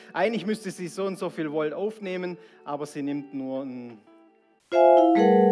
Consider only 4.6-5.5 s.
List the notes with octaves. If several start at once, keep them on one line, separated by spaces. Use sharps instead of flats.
F4 C5 E5 F5 G#5
E4 F5
G3 A3 G#4 A#4 B4 F#5